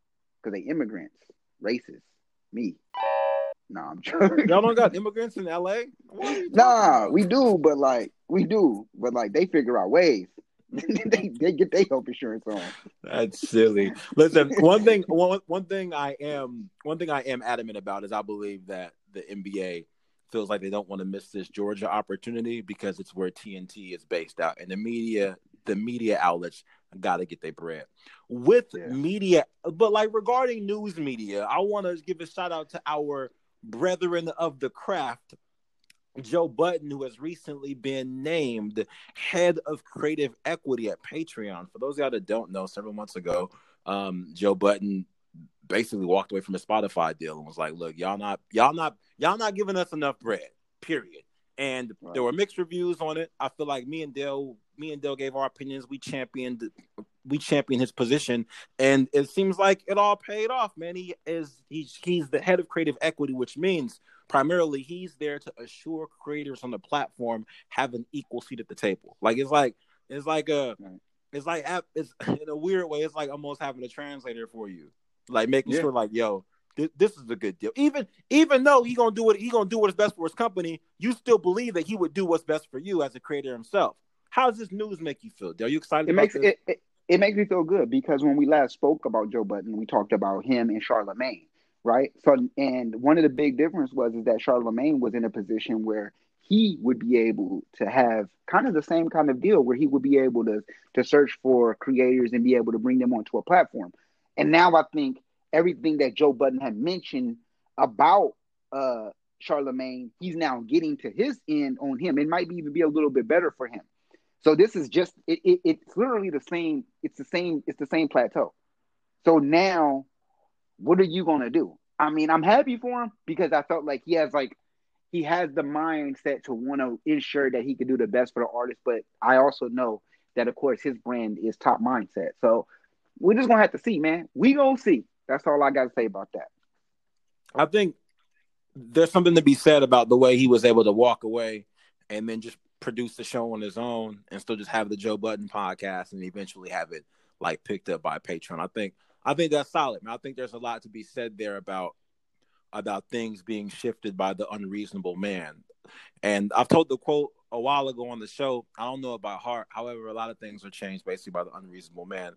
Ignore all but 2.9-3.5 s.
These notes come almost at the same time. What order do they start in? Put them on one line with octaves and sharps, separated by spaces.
B5 G5 A5 C#5 D#5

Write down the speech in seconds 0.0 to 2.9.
because they immigrants, racist. Me.